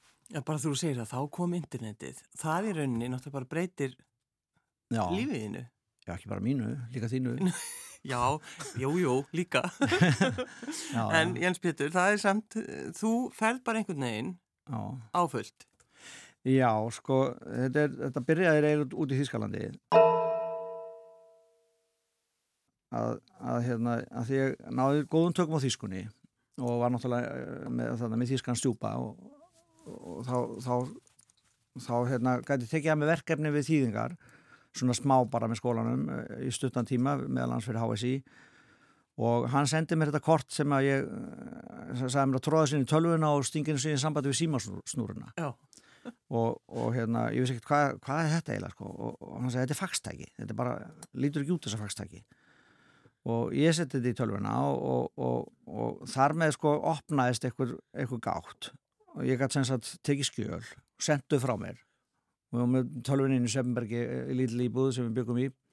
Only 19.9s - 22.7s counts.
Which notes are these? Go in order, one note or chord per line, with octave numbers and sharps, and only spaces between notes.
A#4 E5 A5 B5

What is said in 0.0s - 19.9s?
Já, bara þú segir að þá kom internetið. Það í rauninni náttúrulega bara breytir lífiðinu Já, ekki bara mínu, líka þínu. Já, jú, jú, líka. Já, En Jens Pétur, það er samt þú færð bara einhvern veginn áfullt. Já, sko, þetta, er, þetta byrjaði eiginlega út í Þískalandi